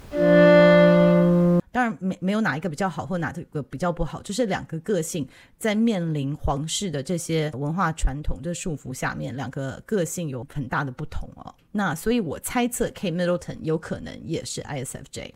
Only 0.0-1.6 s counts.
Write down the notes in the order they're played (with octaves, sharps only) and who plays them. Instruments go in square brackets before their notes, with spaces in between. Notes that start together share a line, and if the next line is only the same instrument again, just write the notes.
[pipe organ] F3 [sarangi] D4
[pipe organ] F3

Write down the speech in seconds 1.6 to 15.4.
当然，没没有哪一个比较好，或哪一个比较不好，就是两个个性在面临皇室的这些文化传统的束缚下面，两个个性有很大的不同哦。那所以我猜测 K Middleton 有可能也是 ISFJ。